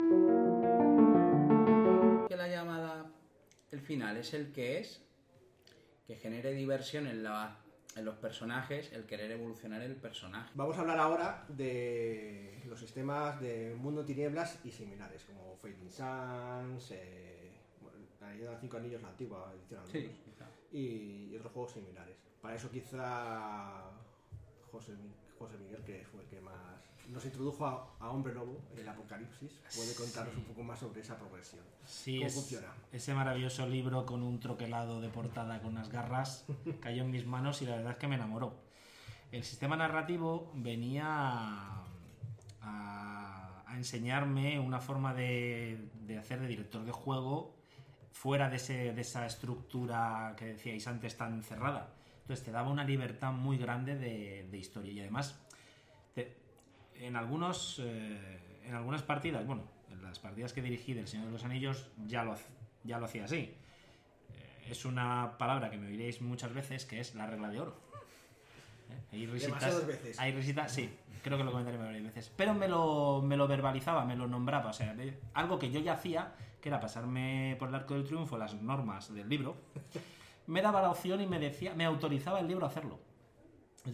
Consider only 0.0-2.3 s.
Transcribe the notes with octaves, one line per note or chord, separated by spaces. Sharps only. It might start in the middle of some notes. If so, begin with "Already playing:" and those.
Already playing: E4
F#3
A#3
F3
A#3
D4
A3
F3
D3
A3
A3
F#3
A3